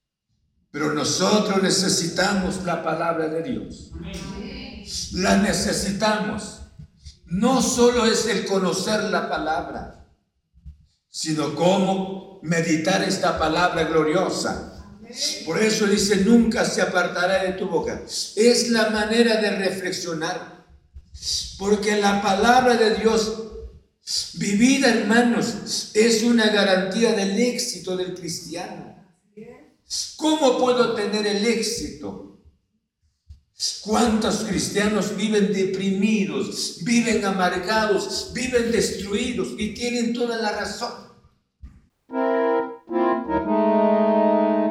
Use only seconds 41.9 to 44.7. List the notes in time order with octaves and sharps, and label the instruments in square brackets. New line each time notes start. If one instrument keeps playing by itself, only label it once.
[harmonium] C4 E4 A#4
A#3 C4 E4 F4
D2 F#3 D#4 E4 A#4
G#3 A3 D#4